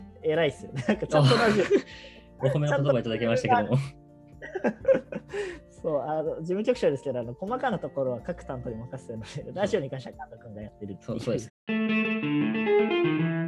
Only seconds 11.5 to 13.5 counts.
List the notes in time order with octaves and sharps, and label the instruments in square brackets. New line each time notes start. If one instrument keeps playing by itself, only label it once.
[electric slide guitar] A3
A3
A3
D3
A2
A3
G#4
A3
F4
D#3
E3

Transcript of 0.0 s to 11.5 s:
偉いっすよね。なんかちゃんとラジオ。お褒めの言葉いただきましたけども。そう、あの事務局長ですけど、あの細かなところは各担当に任せてるので、ラジオに関しては監督君がやってるっていそうそうです。